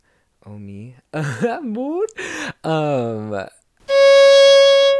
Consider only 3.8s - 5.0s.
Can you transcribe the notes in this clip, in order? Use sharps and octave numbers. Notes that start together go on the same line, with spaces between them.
C#5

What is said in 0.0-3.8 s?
oh me, mood. Um,